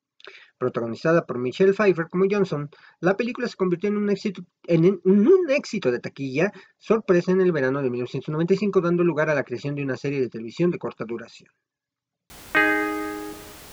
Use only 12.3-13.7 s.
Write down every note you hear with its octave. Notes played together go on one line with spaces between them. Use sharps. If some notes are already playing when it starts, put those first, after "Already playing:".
D#4 G#4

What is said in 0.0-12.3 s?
Protagonizada por Michelle Pfeiffer como Johnson, la película se convirtió en un éxito, de taquilla sorpresa en el verano de 1995, dando lugar a la creación de una serie de televisión de corta duración.